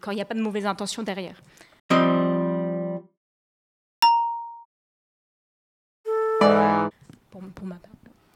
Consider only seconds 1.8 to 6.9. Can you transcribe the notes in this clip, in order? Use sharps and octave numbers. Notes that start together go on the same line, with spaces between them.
F3 G3 C4 D#5
A#5
A4
G#2 E3 G#3 D5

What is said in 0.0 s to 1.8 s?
quand il n'y a pas de mauvaise intention derrière,